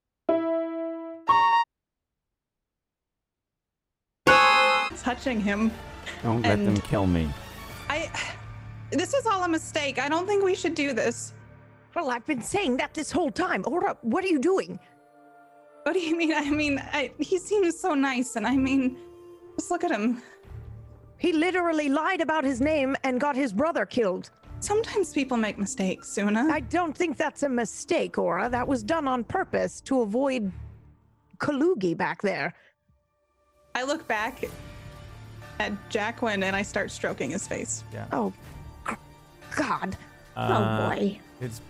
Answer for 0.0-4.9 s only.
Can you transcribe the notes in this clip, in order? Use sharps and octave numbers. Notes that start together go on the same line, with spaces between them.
E4
A#5 C#6
C5 C#5 G#5 A5 C6 D#6 E6 F#6